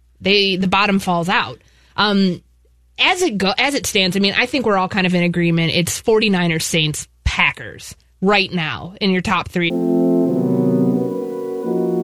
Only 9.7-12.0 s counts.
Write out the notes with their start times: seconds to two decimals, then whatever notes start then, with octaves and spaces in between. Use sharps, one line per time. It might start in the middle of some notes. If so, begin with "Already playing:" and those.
Already playing: F3 A3 C4
10.24 C3 D#3 F#3 B3
10.94 A#3 C#4 F#4 B4
11.64 F3 A#3 D#4 F#4